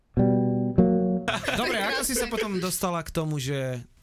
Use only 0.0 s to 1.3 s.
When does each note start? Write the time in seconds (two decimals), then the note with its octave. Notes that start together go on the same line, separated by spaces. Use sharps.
0.17 B2 G3
0.78 F#3 A#3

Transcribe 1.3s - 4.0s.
Dobre, ako si sa potom dostala k tomu, že